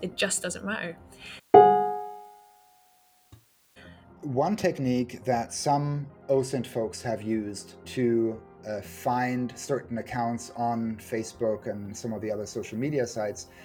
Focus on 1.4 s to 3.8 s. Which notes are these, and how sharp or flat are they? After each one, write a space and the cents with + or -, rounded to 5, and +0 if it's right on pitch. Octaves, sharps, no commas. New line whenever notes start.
G#4 +0 F#5 -25